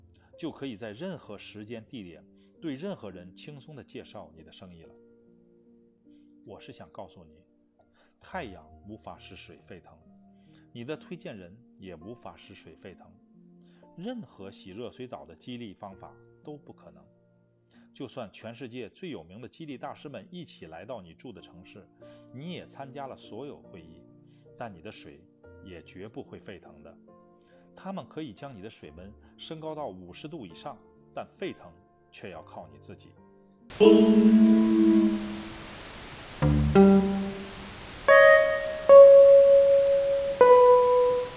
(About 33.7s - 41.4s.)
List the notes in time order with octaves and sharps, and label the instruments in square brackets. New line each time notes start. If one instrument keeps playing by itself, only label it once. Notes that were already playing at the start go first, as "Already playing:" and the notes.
[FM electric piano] G#3 A3 E4
[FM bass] D2
G3
[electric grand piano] C#5 [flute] D#5
[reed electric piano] C#5
B4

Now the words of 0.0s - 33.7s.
就可以在任何时间地点对任何人轻松的介绍你的生意了。我是想告诉你，太阳无法使水沸腾，你的推荐人也无法使水沸腾，任何洗热水澡的激励方法都不可能。就算全世界最有名的激励大师们一起来到你住的城市，你也参加了所有会议，但你的水也绝不会沸腾的。他们可以将你的水温升高到五十度以上，但沸腾却要靠你自己。